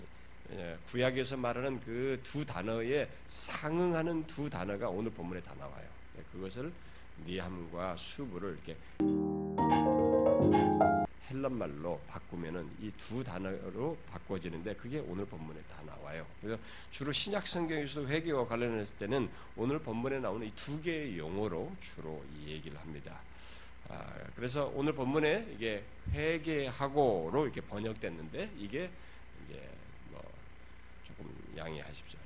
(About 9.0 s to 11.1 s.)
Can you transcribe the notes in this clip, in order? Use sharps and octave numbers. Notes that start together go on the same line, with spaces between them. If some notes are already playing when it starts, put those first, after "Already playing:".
Already playing: D#2 D#3 G3
D#2 D#3 A#3 A#5
G#5
C5
A#4
C5
C#5
F2 D#3 G#3
G#5
G5
F5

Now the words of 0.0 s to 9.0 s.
예, 구약에서 말하는 그 두 단어에 상응하는 두 단어가 오늘 본문에 다 나와요. 예, 그것을 니함과 수부를 이렇게